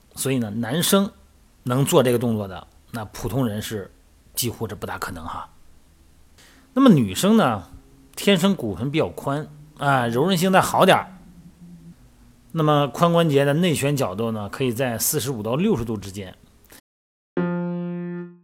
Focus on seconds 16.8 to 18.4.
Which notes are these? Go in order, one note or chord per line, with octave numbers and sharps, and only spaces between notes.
F3